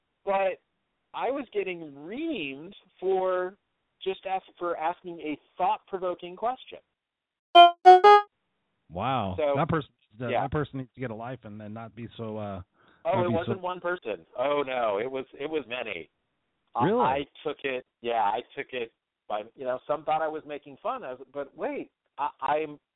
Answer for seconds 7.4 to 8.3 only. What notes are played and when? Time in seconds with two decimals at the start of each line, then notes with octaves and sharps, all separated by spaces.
7.55 F4
7.86 F#4
8.04 G#4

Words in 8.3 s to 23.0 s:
wow. So- that person. That, yeah. that person needs to get a life and, and not be so. uh Oh, it wasn't so- one person. Oh no, it was it was many. I- Really? I, took it. Yeah, I took it by you know some thought I was making fun of, but wait, I, I'm